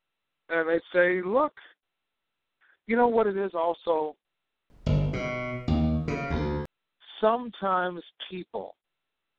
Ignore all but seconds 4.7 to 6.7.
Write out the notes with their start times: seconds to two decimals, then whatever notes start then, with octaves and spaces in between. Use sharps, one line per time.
4.86 G1
5.13 B2
5.68 D#2
6.08 C#3
6.30 D2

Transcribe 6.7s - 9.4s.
Sometimes people